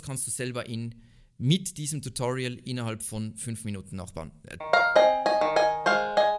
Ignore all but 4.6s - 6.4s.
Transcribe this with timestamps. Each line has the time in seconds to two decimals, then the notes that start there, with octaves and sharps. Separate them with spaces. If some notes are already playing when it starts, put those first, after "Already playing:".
Already playing: D#3
4.73 F5 A#5
4.96 C4 D#5 G#5
5.26 D#5 G#5
5.41 D#3
5.56 D#5 G#5
5.86 G#3 C5 F5
6.17 D#5 G#5